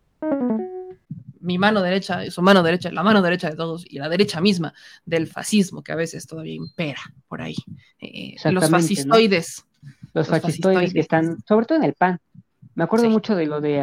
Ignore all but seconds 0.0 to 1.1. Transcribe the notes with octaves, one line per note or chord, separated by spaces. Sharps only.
D#4
C#4
B3
A3
F#4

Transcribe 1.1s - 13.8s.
mi mano derecha, su mano derecha, la mano derecha de todos y la derecha misma del fascismo que a veces todavía impera por ahí. Eh, los fascistoides. Los, fascistoides, que están, sobre todo en el PAN. Me acuerdo mucho de lo de